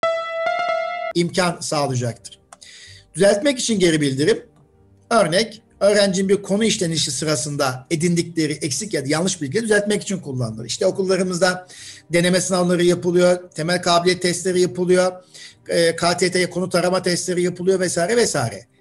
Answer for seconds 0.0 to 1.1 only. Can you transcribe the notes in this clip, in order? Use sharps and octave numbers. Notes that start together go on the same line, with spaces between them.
E5
F5
F5
E5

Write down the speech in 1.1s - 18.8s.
imkan sağlayacaktır. Düzeltmek için geri bildirim. Örnek, öğrencinin bir konu işlenişi sırasında edindikleri eksik ya da yanlış bilgileri düzeltmek için kullanılır. İşte okullarımızda deneme sınavları yapılıyor, temel kabiliyet testleri yapılıyor, e, KTT konu tarama testleri yapılıyor vesaire vesaire.